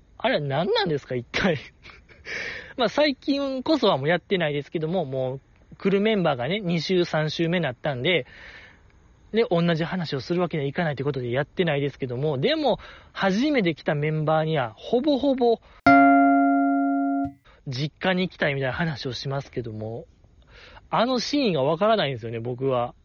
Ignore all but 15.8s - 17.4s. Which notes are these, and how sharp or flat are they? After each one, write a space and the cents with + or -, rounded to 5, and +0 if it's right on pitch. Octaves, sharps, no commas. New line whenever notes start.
C#4 +0 F5 -10